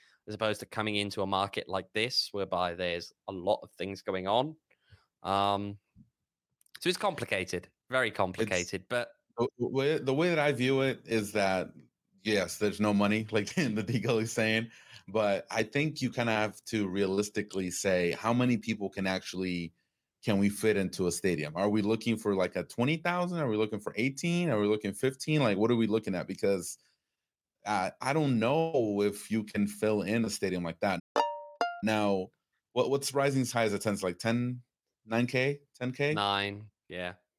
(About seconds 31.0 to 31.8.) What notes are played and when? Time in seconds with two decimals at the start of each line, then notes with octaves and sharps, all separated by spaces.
31.16 D5 D#5 A#5
31.61 F5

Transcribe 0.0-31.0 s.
as opposed to coming into a market like this, whereby there's a lot of things going on. Um, so it's complicated, very complicated. but the the way, the way that I view it is that yes, there's no money, like the Deagle is saying, but I think you kind of have to realistically say how many people can actually can we fit into a stadium? Are we looking for like a twenty thousand? Are we looking for eighteen? Are we looking fifteen? Like what are we looking at? Because uh, I don't know if you can fill in a stadium like that.